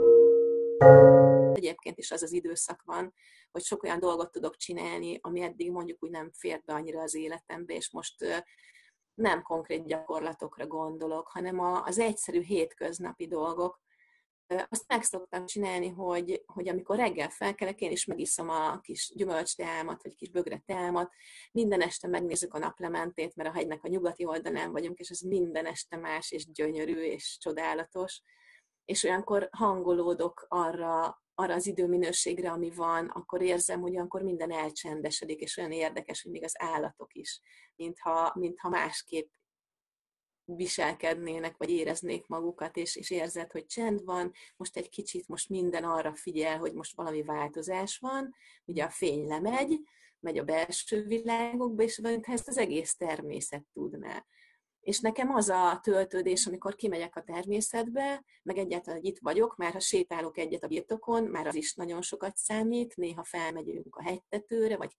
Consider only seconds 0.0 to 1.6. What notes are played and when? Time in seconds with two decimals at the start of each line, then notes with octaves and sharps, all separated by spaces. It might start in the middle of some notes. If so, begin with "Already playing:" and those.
Already playing: C#4 F4 A#4
0.81 C#3 A4 C5 F5 G#5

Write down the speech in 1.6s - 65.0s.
egyébként is az az időszak van, hogy sok olyan dolgot tudok csinálni, ami eddig mondjuk úgy nem fért be annyira az életembe, és most nem konkrét gyakorlatokra gondolok, hanem az egyszerű hétköznapi dolgok, azt meg szoktam csinálni, hogy, hogy amikor reggel felkelek, én is megiszom a kis gyümölcsteámat, vagy kis bögre teámat, minden este megnézzük a naplementét, mert a hegynek a nyugati oldalán vagyunk, és ez minden este más, és gyönyörű, és csodálatos. És olyankor hangolódok arra, arra az időminőségre, ami van, akkor érzem, hogy olyankor minden elcsendesedik, és olyan érdekes, hogy még az állatok is, mintha, mintha másképp viselkednének, vagy éreznék magukat, és, és érzed, hogy csend van, most egy kicsit most minden arra figyel, hogy most valami változás van, ugye a fény lemegy, megy a belső világokba, és mintha ezt az egész természet tudná. És nekem az a töltődés, amikor kimegyek a természetbe, meg egyáltalán, itt vagyok, már ha sétálok egyet a birtokon, már az is nagyon sokat számít, néha felmegyünk a hegytetőre, vagy